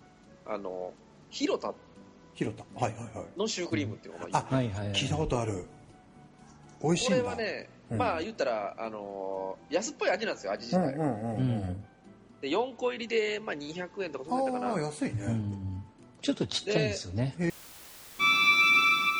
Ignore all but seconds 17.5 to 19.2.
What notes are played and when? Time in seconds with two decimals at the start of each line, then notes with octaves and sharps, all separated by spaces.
18.20 D6 E6